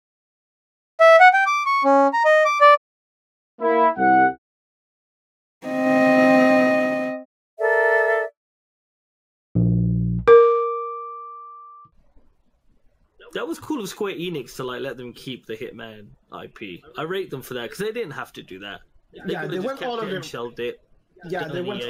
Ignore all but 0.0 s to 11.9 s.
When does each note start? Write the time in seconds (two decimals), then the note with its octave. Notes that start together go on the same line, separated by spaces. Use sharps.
1.00 E5
1.20 F#5
1.33 G5
1.46 D6
1.66 C#6
1.84 C#4
2.13 A#5
2.25 D#5
2.45 D6
2.61 D5
3.61 A#3 E4
3.98 C2 F#5
5.67 C4 D#5
7.59 A4 A#4 D5 E5
9.55 A#1
10.28 A#4 D6